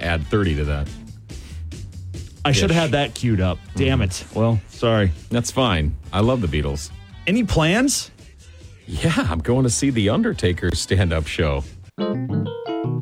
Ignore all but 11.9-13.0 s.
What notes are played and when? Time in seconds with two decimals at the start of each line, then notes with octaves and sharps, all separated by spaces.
11.98 G3 G#3 F4 A4 C5 D#5
12.14 B2 C4
12.29 G#2 D3 D#3 F#3 A3
12.46 A#4 B4
12.66 E4 A4 F5
12.84 B2 D#3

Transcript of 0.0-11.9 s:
Add 30 to that. I should have had that queued up. Damn it. Well, sorry. That's fine. I love the Beatles. Any plans? Yeah, I'm going to see the Undertaker stand-up show